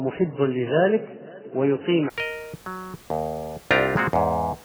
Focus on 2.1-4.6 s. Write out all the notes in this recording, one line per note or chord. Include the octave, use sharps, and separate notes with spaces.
A#4 D#5
F#3
D#2
C2 C4 D4 F4 G4 A#5
A#2 G#3 C4 F#4
E2 G#2